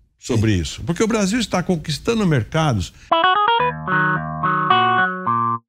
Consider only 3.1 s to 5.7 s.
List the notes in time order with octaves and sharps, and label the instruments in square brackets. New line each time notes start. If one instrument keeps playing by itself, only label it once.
[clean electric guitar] E4
F#4
G#4
A#4
D#2 B4
D#3 F#3
D#2
D#3 F#3
A#2 F#4
F#3
A#2